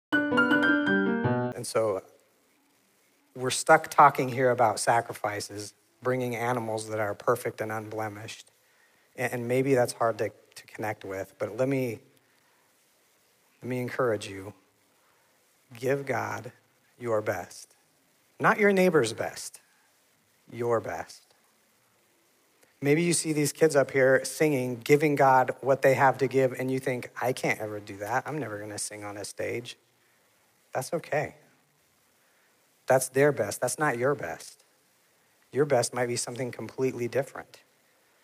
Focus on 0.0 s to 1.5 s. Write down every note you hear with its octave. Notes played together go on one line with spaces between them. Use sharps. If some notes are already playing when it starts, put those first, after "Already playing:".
D4 F#6
B3
F6
D4 F#6
G6
D4
G3 G6
A#3
B2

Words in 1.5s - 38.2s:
And so, we're stuck talking here about sacrifices, bringing animals that are perfect and unblemished. And maybe that's hard to, to connect with, but let me, let me encourage you give God your best. Not your neighbor's best, your best. Maybe you see these kids up here singing, giving God what they have to give, and you think, I can't ever do that. I'm never going to sing on a stage. That's okay. That's their best. That's not your best. Your best might be something completely different.